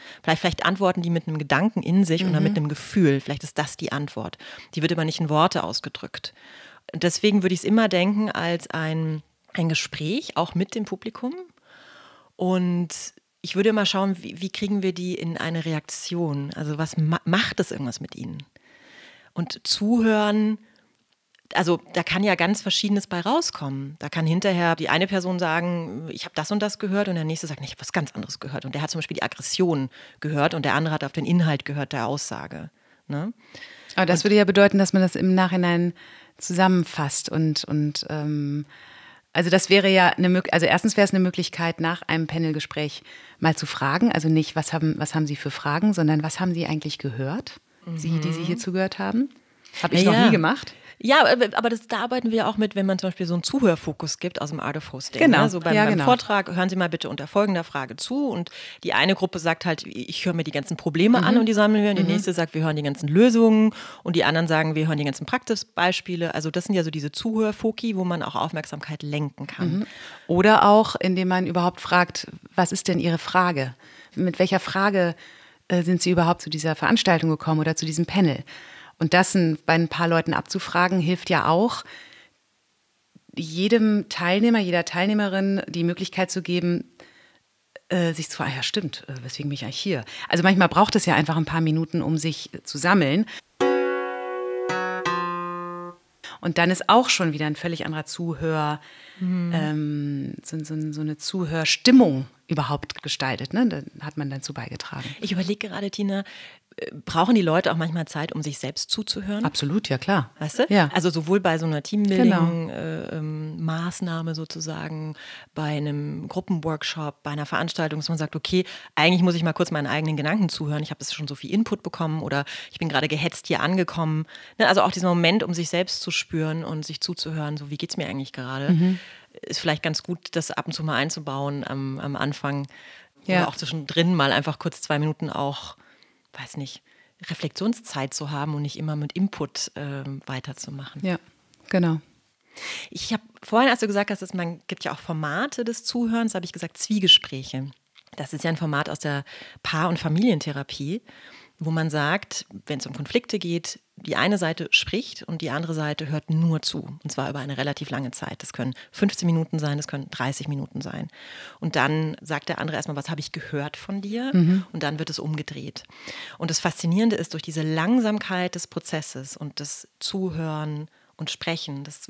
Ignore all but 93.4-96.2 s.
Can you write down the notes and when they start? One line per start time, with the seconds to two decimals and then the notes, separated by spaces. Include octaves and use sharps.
93.60 C#4 F#4 B4
94.69 F#3
95.05 F3